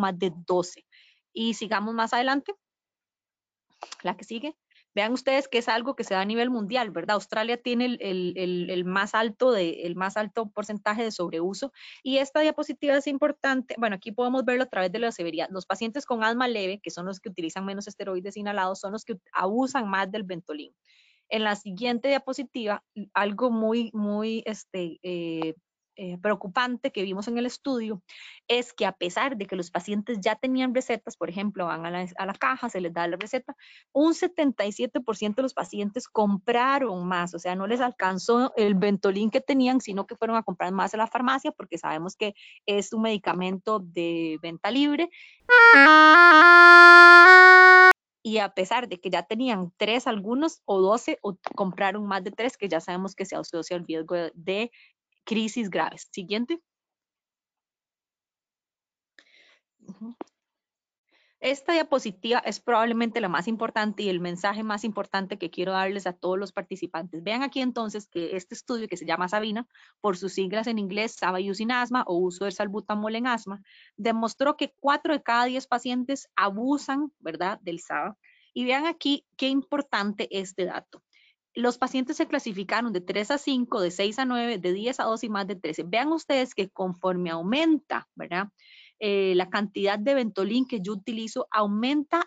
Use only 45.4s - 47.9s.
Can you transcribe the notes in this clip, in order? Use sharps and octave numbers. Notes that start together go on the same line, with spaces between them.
B4
A#4
C#4
D#4
F4
D#4
F4
F#4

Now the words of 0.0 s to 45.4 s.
más de 12. Y sigamos más adelante. La que sigue. Vean ustedes que es algo que se da a nivel mundial, ¿verdad? Australia tiene el, más, alto de, el más alto porcentaje de sobreuso y esta diapositiva es importante. Bueno, aquí podemos verlo a través de la severidad. Los pacientes con asma leve, que son los que utilizan menos esteroides inhalados, son los que abusan más del Ventolin. En la siguiente diapositiva, algo muy, muy este, eh, eh, preocupante que vimos en el estudio es que a pesar de que los pacientes ya tenían recetas, por ejemplo, van a la, caja, se les da la receta, un 77% de los pacientes compraron más, o sea, no les alcanzó el Ventolin que tenían, sino que fueron a comprar más en la farmacia porque sabemos que es un medicamento de venta libre